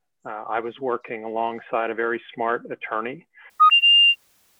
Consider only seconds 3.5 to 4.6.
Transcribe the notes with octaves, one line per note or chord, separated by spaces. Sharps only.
D#6
F7
F7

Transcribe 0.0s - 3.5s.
Uh, I was working alongside a very smart attorney